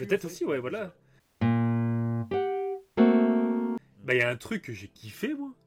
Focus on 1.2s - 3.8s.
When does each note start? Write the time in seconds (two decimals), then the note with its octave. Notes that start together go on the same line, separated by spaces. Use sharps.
1.41 A#2
2.31 G4 F#5
2.97 A3 A#3 C4 F#4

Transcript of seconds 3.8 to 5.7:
Bah, il y a un truc que j'ai kiffé, moi.